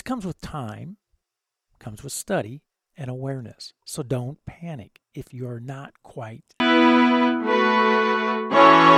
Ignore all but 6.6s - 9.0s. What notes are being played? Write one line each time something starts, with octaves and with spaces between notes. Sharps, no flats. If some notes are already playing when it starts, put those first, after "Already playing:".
Already playing: B3 E4 B4
A3 F#4 B4
E3 C#4 F#4 A4 C#5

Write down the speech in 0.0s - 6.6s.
comes with time, comes with study, and awareness. So don't panic if you are not quite